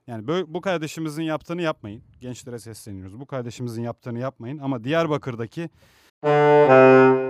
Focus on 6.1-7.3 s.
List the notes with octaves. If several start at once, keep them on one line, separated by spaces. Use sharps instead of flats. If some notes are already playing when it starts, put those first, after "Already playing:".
D3
C3